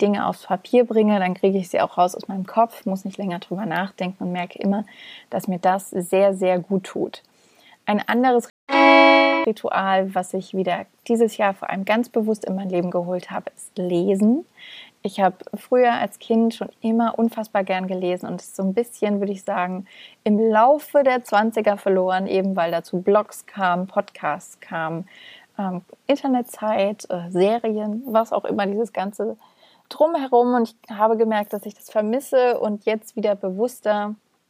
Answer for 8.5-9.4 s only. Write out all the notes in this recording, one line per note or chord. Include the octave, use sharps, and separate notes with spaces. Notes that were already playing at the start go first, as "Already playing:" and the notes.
C#4 E4